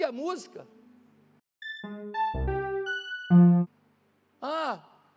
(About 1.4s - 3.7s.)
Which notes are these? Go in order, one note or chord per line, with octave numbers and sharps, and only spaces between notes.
A6
G#3
A5
C2
G4
F#6
F3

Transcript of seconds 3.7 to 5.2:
Ah,